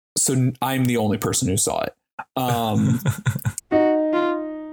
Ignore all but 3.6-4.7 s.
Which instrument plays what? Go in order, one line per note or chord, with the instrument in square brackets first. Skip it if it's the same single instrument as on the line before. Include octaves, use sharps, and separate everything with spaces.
[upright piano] D#4 [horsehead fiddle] F#4
[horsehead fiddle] F4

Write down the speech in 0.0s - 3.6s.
so I'm the only person who saw it. Um,